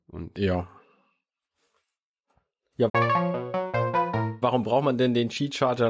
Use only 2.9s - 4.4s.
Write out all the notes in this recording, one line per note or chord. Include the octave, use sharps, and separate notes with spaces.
A#2 C#5
D5
C#5
F3
B2
F#3
A#2 C5
F3 B4
A2 A#4